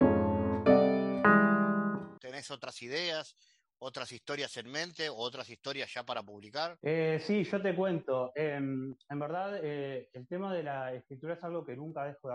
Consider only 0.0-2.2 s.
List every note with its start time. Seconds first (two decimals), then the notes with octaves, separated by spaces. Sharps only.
0.01 F2 G#2 C#4 F4
0.66 C3 G3 A4 D5 D#5 F#5
1.25 E3 G3 G#3